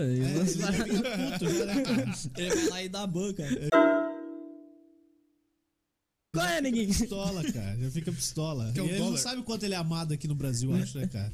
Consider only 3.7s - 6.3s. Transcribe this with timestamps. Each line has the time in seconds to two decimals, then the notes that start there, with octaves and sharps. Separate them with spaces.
3.72 D4 E4 F#4 A#4 B4 E5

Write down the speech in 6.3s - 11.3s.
Qual é, ninguém? Pistola, cara. Já fica pistola. Que é e o ele não dólar. sabe quanto ele é amado aqui no Brasil, acho, né, cara?